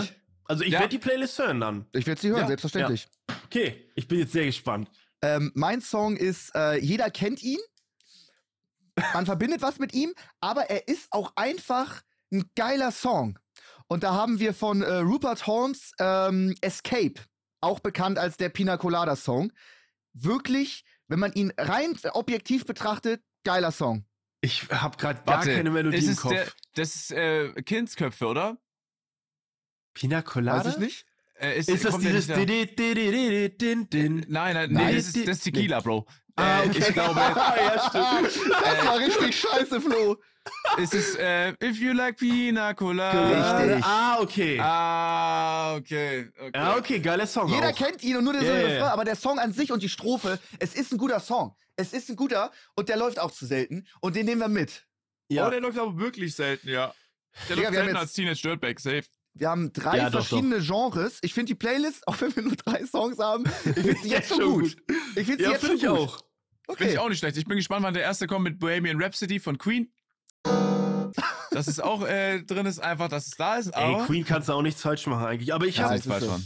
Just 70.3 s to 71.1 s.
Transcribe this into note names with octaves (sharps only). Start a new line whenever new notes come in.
G2 D#3 F#3 B3 B4